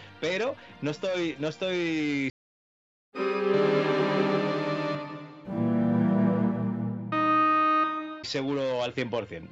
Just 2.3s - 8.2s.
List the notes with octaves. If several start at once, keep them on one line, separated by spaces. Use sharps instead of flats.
G3 C4 G#4 D#6
D3 D#3 D4
A#2 E3 G3 A#3
D#4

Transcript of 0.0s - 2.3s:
pero no estoy, no estoy